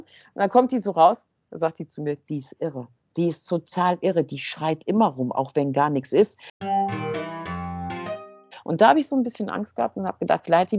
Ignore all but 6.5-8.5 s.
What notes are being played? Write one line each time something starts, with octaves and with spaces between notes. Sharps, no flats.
G3
A#2 D#3
E3 D#4 E4
F2
F3
D#5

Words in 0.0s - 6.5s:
Und dann kommt die so raus, sagt die zu mir, die ist irre. Die ist total irre, die schreit immer rum, auch wenn gar nichts ist.